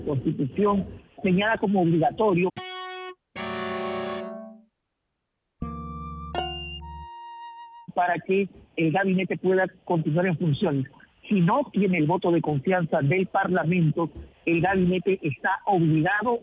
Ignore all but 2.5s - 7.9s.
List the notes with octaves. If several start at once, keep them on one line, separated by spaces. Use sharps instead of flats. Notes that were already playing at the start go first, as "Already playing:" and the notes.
F#4
F#3 G3 A3 C#5 D5
D2 E3 A#3 D6
F4 F#5 F7
A#5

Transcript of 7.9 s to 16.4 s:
para que el gabinete pueda continuar en funciones. Si no tiene el voto de confianza del Parlamento, el gabinete está obligado